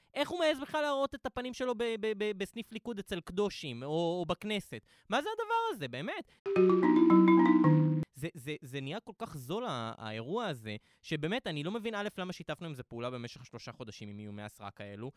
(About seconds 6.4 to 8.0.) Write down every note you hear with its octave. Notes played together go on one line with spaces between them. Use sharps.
G4
F#3 F#4
F4
B3 D4 D#4
E4
F#3 E4
E4
B3 D4
D#4
D#3 D4